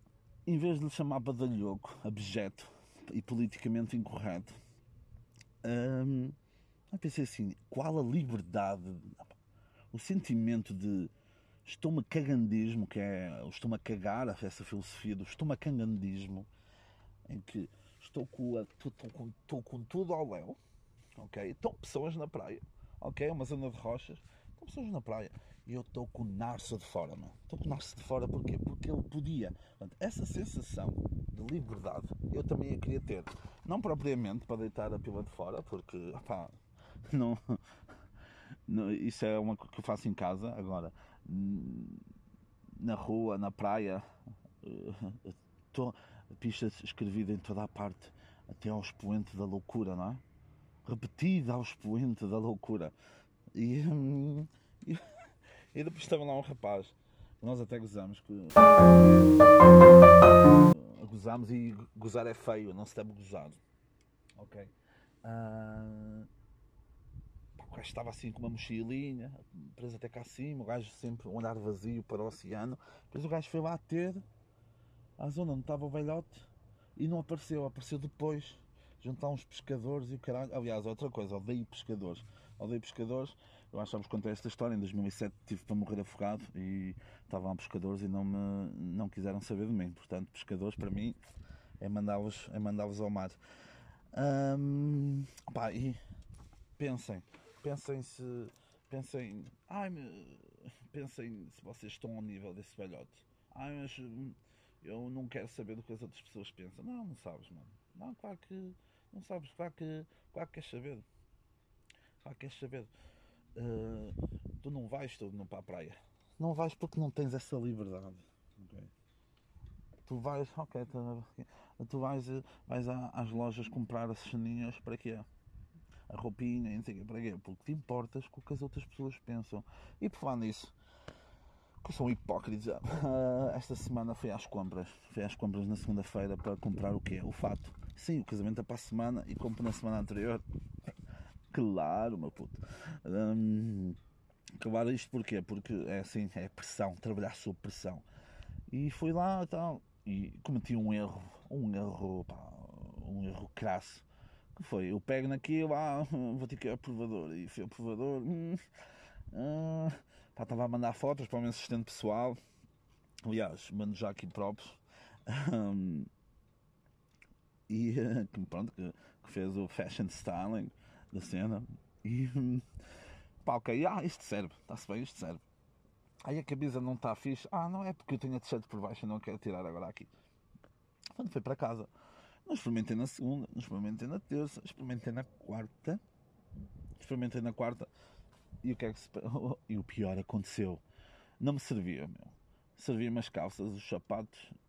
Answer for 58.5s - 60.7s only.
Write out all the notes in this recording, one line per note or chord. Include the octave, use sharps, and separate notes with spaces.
G#3 D5 D6
F2
D#3
D#3
D#3 D5 D6
F2 C5 C6
F2 C5 C6
F2 D5 D6
F3 D#5 D#6
D3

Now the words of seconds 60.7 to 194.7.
gozamos e gozar é feio, não se deve gozar. Ok? Uh, o gajo estava assim com uma mochilinha, preso até cá acima, o gajo sempre um olhar vazio para o oceano. Depois o gajo foi lá ter à zona onde estava o velhote e não apareceu, apareceu depois juntar uns pescadores e o caralho. Aliás, outra coisa, odeio pescadores. Odeio pescadores. Eu acho que contei esta história. Em 2007 tive para morrer afogado e estavam pescadores e não me não quiseram saber de mim. Portanto, pescadores para mim é mandá-los é mandá ao mar. Pá, e pensem, pensem se pensem, ai, pensem se vocês estão ao nível desse velhote. Ai, mas hum, eu não quero saber do que as outras pessoas pensam. Não, não sabes, mano. Não, claro que não sabes, claro que, claro que queres saber. Claro que queres saber. Uh, tu não vais todo para a praia. Não vais porque não tens essa liberdade. Okay? Tu vais, ok, tu, tu vais, vais às lojas comprar as ceninhas para quê? A roupinha, não sei para quê? Porque te importas com o que as outras pessoas pensam. E por falar nisso, que eu sou um hipócrita. Uh, esta semana fui às compras. Fui às compras na segunda-feira para comprar o quê? O fato. Sim, o casamento é para a semana e compro na semana anterior. Claro, meu puto. Um, claro, isto porquê? Porque é assim, é pressão, trabalhar sob pressão. E fui lá e tal. E cometi um erro, um erro, pá, um erro crasso. Que foi? Eu pego naquilo, ah, vou ter que ir ao provador. E fui ao provador. Hum, Uh, pá, estava a mandar fotos para o meu assistente pessoal. Aliás, mando já aqui próprios. Um, e pronto, que, que, fez o fashion styling da cena. E pá, ok, ah, isto serve, está-se bem, isto serve. Aí a camisa não está fixe. Ah, não é porque eu tenho a t-shirt por baixo e não quero tirar agora aqui. Quando foi para casa, não experimentei na segunda, não experimentei na terça, experimentei na quarta. Experimentei na quarta e o que é que se... E o pior aconteceu. Não me servia, meu. Servia-me as calças, os sapatos